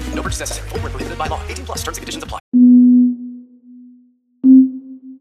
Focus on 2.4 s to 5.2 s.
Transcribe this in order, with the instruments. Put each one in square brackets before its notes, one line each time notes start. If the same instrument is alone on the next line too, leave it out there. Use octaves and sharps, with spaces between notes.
[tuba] B3
C4